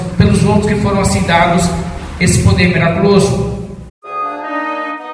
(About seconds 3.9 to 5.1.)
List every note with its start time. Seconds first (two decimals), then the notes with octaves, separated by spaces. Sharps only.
4.03 D2 G#4 D#6
4.22 A#3 D4
4.42 D#4
4.98 B3 D#4 D#5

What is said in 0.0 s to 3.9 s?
pelos outros que foram assim dados esse poder miraculoso.